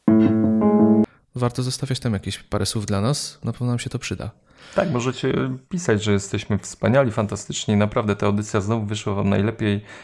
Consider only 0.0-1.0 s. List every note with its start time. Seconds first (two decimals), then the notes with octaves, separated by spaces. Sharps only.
0.08 A2
0.26 A2
0.44 A2
0.61 G#3
0.79 A2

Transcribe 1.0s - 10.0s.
warto zostawiać tam jakieś parę słów dla nas. Na pewno nam się to przyda. Tak, możecie pisać, że jesteśmy wspaniali, fantastyczni. Naprawdę ta audycja znowu wyszła wam najlepiej.